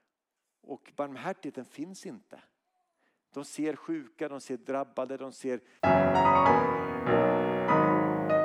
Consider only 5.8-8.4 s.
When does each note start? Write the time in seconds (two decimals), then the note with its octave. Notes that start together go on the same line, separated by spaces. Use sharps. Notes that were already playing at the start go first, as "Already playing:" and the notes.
5.83 F#1 E2 C#3 F#3 E5 G#5
6.14 F#5 A#5
6.25 B5 D#6
6.35 A#5 C#6
6.45 E2 B2 A#3 G#5 B5
7.06 B1 B2 F#3 A#3
7.68 G#1 G#2 D#3 F#3 B5 D#6
8.30 D#5